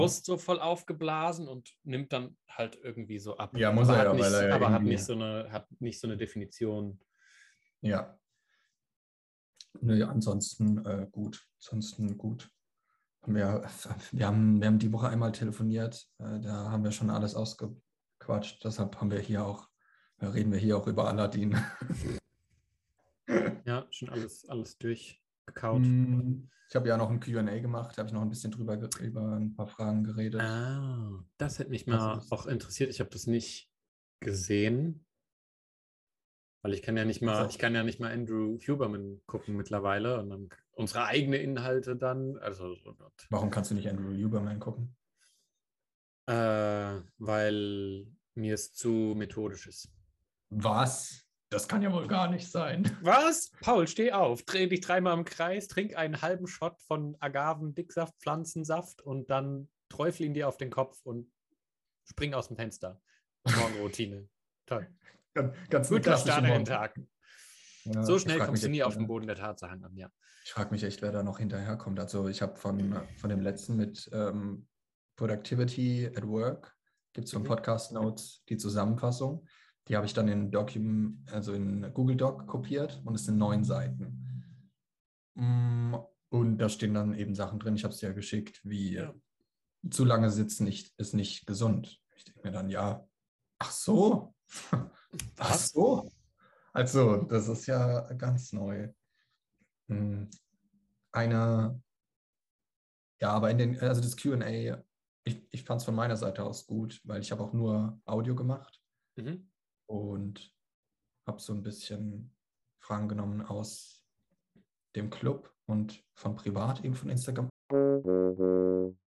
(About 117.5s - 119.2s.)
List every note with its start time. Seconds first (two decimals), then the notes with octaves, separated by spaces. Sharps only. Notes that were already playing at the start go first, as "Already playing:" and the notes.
117.72 C#3
118.05 F#2
118.39 F#2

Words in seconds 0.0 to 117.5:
Brust so voll aufgeblasen und nimmt dann halt irgendwie so ab. Ja, muss aber er ja, nicht, weil er ja aber hat nicht, so eine, hat nicht so eine Definition. Ja. Nö, ansonsten äh, gut. Ansonsten gut. Wir, wir, haben, wir haben die Woche einmal telefoniert, äh, da haben wir schon alles ausgequatscht. Deshalb haben wir hier auch, reden wir hier auch über Aladdin. Ja, schon alles, alles durch gekaut. Hm, ich habe ja noch ein QA gemacht, da habe ich noch ein bisschen drüber über ein paar Fragen geredet. Ah, das hätte mich mal auch interessiert. Ich habe das nicht gesehen. Weil ich kann ja nicht mal, ich kann ja nicht mal Andrew Huberman gucken mittlerweile und dann unsere eigenen Inhalte dann. Also, oh Warum kannst du nicht Andrew Huberman gucken? Äh, weil mir es zu methodisch ist. Was? Das kann ja wohl gar nicht sein. Was? Paul, steh auf, dreh dich dreimal im Kreis, trink einen halben Shot von Agaven, Dicksaft, Pflanzensaft und dann träufel ihn dir auf den Kopf und spring aus dem Fenster. Morgenroutine. Toll. Ganz, ganz Guter Start in den Tag. Ja, so schnell kommst du nie auf den Boden der Tatsachen an, ja. Ich frage mich echt, wer da noch hinterherkommt. Also ich habe von, von dem letzten mit ähm, Productivity at Work, gibt es von mhm. Podcast Notes die Zusammenfassung. Die habe ich dann in Document, also in Google Doc kopiert und es sind neun Seiten. Mm, und da stehen dann eben Sachen drin, ich habe es ja geschickt, wie ja. zu lange sitzen nicht, ist nicht gesund. Ich denke mir dann, ja, ach so, ach so. Also, das ist ja ganz neu. Mm, eine, ja, aber in den, also das QA, ich, ich fand es von meiner Seite aus gut, weil ich habe auch nur Audio gemacht. Mhm. Und habe so ein bisschen Fragen genommen aus dem Club und von privat eben von Instagram.